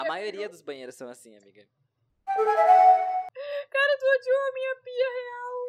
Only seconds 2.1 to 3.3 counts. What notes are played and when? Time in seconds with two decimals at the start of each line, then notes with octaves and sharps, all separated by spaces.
2.28 G5
2.37 A4
2.47 G#5
2.56 E5
2.66 F#5